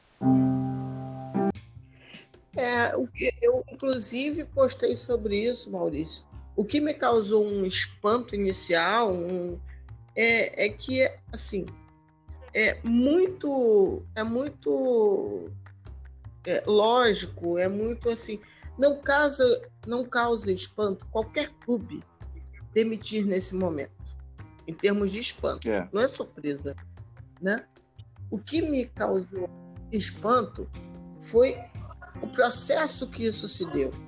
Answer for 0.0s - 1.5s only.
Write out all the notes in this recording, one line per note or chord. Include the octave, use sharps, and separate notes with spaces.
F2 C3 G3
E3 G3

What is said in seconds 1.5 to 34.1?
É, o que eu inclusive postei sobre isso, Maurício. O que me causou um espanto inicial um, é, é que, assim, é muito, é muito é, lógico, é muito assim. Não causa, não causa espanto qualquer clube demitir nesse momento, em termos de espanto. É. Não é surpresa, né? O que me causou espanto foi o processo que isso se deu,